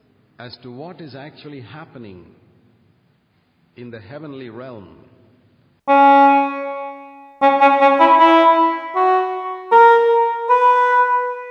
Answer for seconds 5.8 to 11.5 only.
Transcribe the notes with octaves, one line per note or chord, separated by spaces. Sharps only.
C#4
C#4
C#4
C#4
E4
E4
F#4
A#4
B4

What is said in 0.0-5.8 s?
as to what is actually happening in the heavenly realm